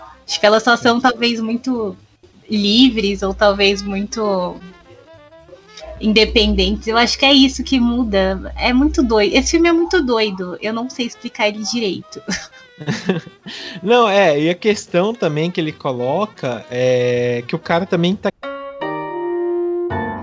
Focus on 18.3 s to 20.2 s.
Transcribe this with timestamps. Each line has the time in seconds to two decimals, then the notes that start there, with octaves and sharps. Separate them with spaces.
18.43 C#4 C#5
18.81 D#3 D#4 G4 D5 A#5
19.10 F4
19.90 G1 D2 A#3 F#4 A5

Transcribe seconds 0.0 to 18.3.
Que elas só são talvez muito livres ou talvez muito independentes. Eu acho que é isso que muda. É muito doido. Esse filme é muito doido. Eu não sei explicar ele direito. não, é, e a questão também que ele coloca é que o cara também tá